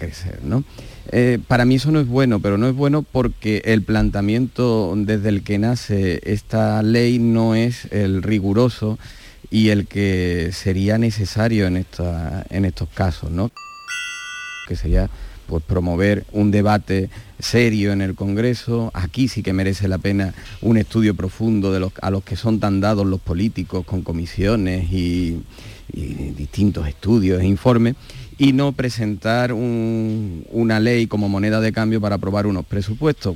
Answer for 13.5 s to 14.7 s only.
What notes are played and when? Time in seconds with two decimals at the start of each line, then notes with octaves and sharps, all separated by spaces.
13.57 D6
13.88 F6 F#6 B6 E7 F7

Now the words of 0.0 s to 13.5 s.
crecer ¿no? Eh, para mí eso no es bueno, pero no es bueno porque el planteamiento desde el que nace esta ley no es el riguroso y el que sería necesario en, esta- en estos casos, ¿no?